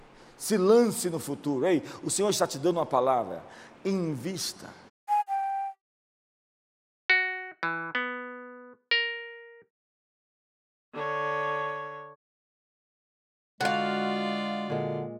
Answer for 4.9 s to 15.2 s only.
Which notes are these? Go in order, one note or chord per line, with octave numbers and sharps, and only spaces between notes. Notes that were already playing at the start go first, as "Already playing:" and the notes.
G#5
G5
F#4
E3
B3
A#4
D3 C#5
D3 G#3 F4 F#4 D5 F5
A#2 D3 G#3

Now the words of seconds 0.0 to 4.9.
Se lance no futuro. Ei, o Senhor está te dando uma palavra. Invista.